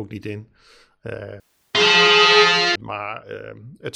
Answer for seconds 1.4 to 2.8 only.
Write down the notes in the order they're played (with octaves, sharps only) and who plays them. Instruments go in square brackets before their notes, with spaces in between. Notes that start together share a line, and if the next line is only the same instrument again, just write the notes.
[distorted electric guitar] F4 A5 [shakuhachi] G#4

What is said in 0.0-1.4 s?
ook niet in. Uh,